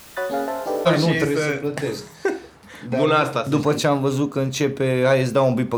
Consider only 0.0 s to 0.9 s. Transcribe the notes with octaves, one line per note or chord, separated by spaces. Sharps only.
F#4 C#5 B5 D#6 F#6 A6
A#3 C#4 G#4 F5
C5 E5 A5
D4 D#4 G4 A4 B4